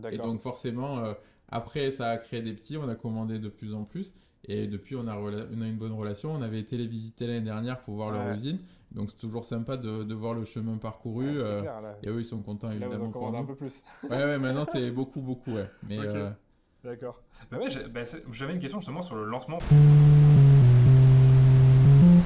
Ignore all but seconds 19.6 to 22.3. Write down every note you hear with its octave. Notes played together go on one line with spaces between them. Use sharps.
D3
C#3
B2
C3
C#3
F3